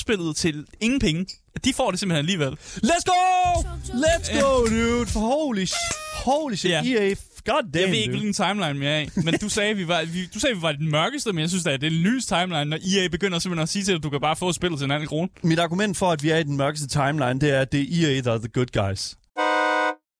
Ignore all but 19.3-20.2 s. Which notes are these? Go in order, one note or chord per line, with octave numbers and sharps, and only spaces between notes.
D#4 B4 C5 F#5